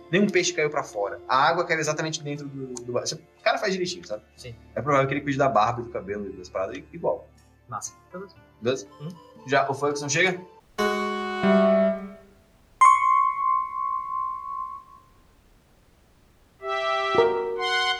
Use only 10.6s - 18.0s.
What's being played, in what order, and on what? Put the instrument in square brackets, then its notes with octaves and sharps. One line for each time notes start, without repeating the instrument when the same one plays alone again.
[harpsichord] G#3 [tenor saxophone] F#4
[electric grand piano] G3 [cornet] E5
[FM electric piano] C6 C#6
[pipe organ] G4 E5
[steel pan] F#4 A#4
[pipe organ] F#5 C6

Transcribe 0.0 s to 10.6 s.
Nenhum peixe caiu pra fora. A água caiu exatamente dentro do, do barril. O cara faz direitinho, sabe? Sim. É provável que ele cuide da barba e do cabelo e das paradas igual. Massa. Beleza? Hum. Já o Ferguson chega?